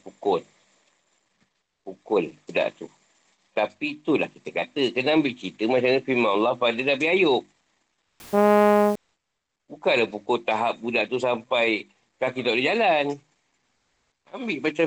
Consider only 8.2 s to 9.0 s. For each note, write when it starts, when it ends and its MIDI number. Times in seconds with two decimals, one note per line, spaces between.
8.34 8.93 56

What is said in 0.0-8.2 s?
pukul. Pukul budak tu. Tapi itulah kita kata, kena ambil cerita macam mana firman Allah pada Nabi Ayub.